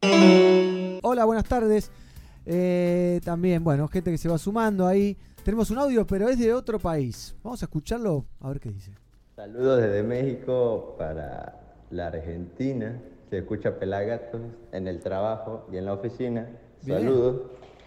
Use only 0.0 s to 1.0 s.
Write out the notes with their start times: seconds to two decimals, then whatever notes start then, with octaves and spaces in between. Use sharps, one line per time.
0.03 G3
0.12 E4
0.21 F#3